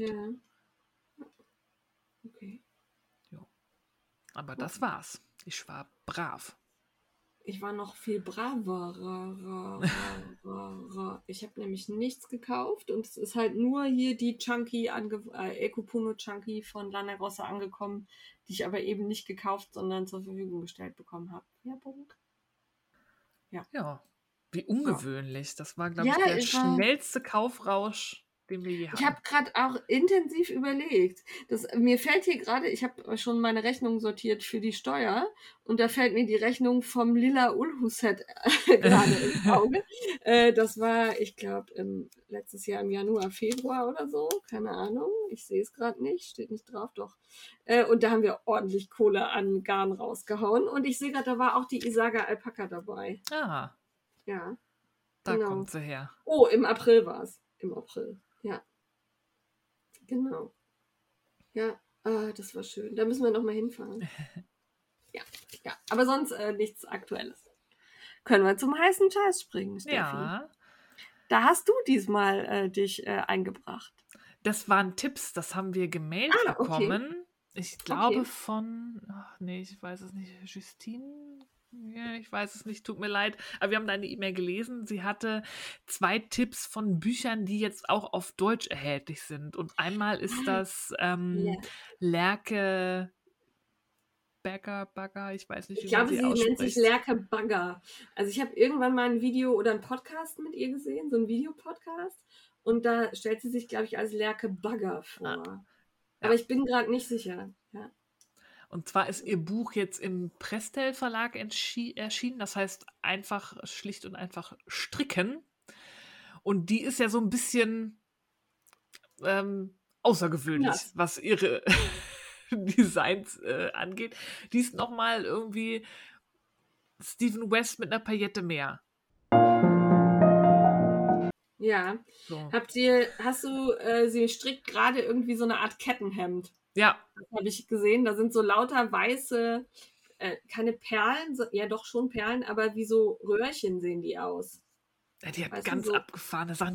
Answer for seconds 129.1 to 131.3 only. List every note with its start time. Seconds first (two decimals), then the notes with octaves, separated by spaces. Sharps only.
129.32 A#2 F5
129.63 F3
129.91 F3
130.21 F3 D#5
130.44 F5
130.50 F3
130.64 F#5
130.80 A#2
131.09 F3 F#5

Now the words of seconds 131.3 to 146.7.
Ja. So. Habt ihr, hast du, äh, sie strickt gerade irgendwie so eine Art Kettenhemd. Ja, Das habe ich gesehen. Da sind so lauter weiße, äh, keine Perlen, so, ja doch schon Perlen, aber wie so Röhrchen sehen die aus. Ja, die hat Weißt ganz so- abgefahrene Sachen.